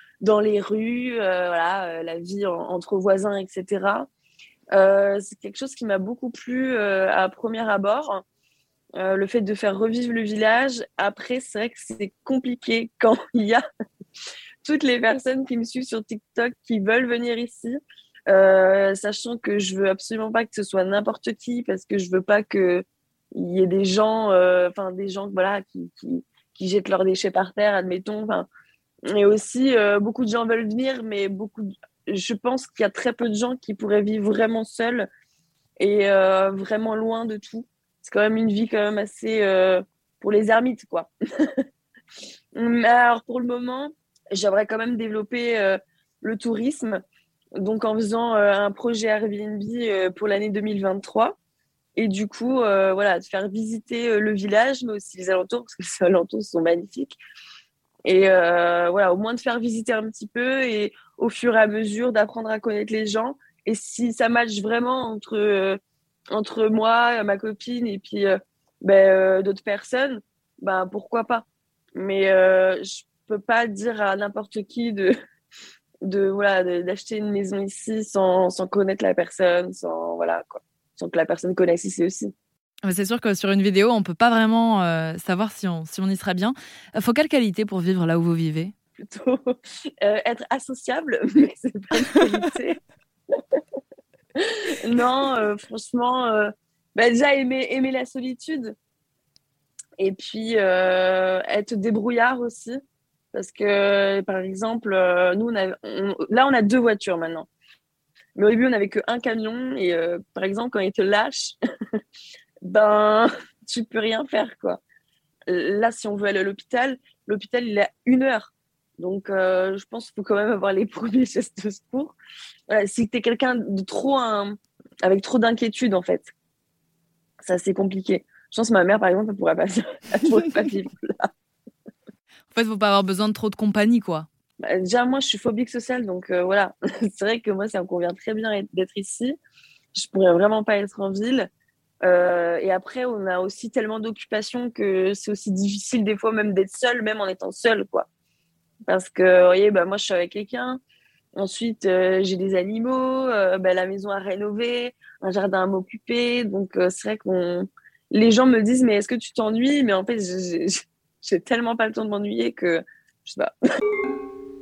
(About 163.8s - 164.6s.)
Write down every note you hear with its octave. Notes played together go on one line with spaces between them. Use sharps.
G#4
G4
C#4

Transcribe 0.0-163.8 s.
dans les rues, euh, voilà, la vie entre voisins, etc. c'est quelque chose qui m'a beaucoup plu à premier abord. le fait de faire revivre le village. Après, c'est vrai que c'est compliqué quand il y a toutes les personnes qui me suivent sur TikTok qui veulent venir ici, sachant que je veux absolument pas que ce soit n'importe qui parce que je veux pas que il y ait des gens, enfin des gens, voilà, qui, qui qui jettent leurs déchets par terre, admettons. Enfin, et aussi, euh, beaucoup de gens veulent venir, mais beaucoup, je pense qu'il y a très peu de gens qui pourraient vivre vraiment seuls et euh, vraiment loin de tout. C'est quand même une vie quand même assez euh, pour les ermites, quoi. alors, pour le moment, j'aimerais quand même développer le tourisme. Donc, en faisant un projet Airbnb pour l'année 2023 et du coup, euh, voilà, de faire visiter euh, le village, mais aussi les alentours, parce que les alentours sont magnifiques. Et euh, voilà, au moins de faire visiter un petit peu et au fur et à mesure d'apprendre à connaître les gens. Et si ça matche vraiment entre, entre moi, ma copine et puis ben, d'autres personnes, ben, pourquoi pas. Mais je peux pas dire à n'importe qui de, de voilà d'acheter une maison ici sans, sans, connaître la personne, sans voilà quoi, sans que la personne connaisse ici aussi. C'est sûr que sur une vidéo, on peut pas vraiment euh, savoir si on, si on y sera bien. Faut quelle qualité pour vivre là où vous vivez? Plutôt euh, être associable, mais c'est pas une qualité. non, euh, franchement, bah, déjà aimer, aimer la solitude et puis être débrouillard aussi. Parce que, par exemple, nous, on a, là, on a deux voitures maintenant. Mais au début, on n'avait qu'un camion. Et par exemple, quand il te lâche, ben, tu peux rien faire, quoi. Là, si on veut aller à l'hôpital, l'hôpital, il est à une heure. Donc, je pense qu'il faut quand même avoir les premiers gestes de secours. si tu es quelqu'un de trop, avec trop d'inquiétude, en fait, ça, c'est compliqué. Je pense que ma mère, par exemple, elle pourrait pas, pourrait pas vivre là. En fait, faut pas avoir besoin de trop de compagnie, quoi. Bah, déjà, moi, je suis phobique sociale, donc euh, voilà. c'est vrai que moi, ça me convient très bien d'être ici. Je pourrais vraiment pas être en ville. Euh, et après, on a aussi tellement d'occupations que c'est aussi difficile des fois même d'être seule, même en étant seule, quoi. Parce que, vous voyez, bah, moi, je suis avec quelqu'un. Ensuite, euh, j'ai des animaux, bah, la maison à rénover, un jardin à m'occuper. Donc, c'est vrai qu'on les gens me disent mais est-ce que tu t'ennuies? Mais en fait, j'ai tellement pas le temps de m'ennuyer que